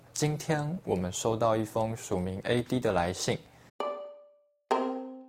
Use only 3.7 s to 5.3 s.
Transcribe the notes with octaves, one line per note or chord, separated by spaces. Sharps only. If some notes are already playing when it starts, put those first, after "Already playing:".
D5
C4 A#4